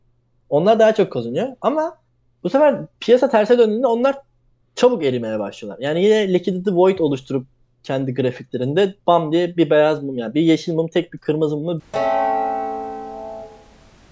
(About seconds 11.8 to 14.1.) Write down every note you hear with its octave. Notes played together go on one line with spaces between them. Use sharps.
A3 C4 C#4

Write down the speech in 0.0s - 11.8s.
Onlar daha çok kazanıyor ama bu sefer piyasa terse döndüğünde onlar çabuk erimeye başlıyorlar. Yani yine liquidity void oluşturup kendi grafiklerinde bam diye bir beyaz mum yani bir yeşil mum tek bir kırmızı mumla